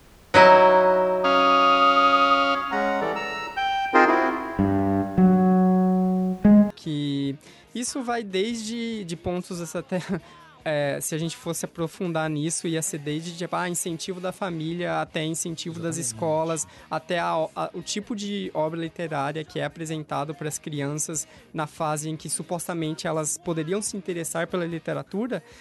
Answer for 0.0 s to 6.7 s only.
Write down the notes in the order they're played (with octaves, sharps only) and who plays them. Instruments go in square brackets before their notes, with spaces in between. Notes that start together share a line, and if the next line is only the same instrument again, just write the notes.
[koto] F#3 D#4 E4
[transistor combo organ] C#4 F5 [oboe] D#6
[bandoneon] G#3 C#4 F#5 A#5
E3 G3 A4 D5
A#5 E6
G5 G6
C4 D#4 F4 G#4 A#4 C5
C4 E4 F#4
[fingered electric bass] G2
F#3
G#3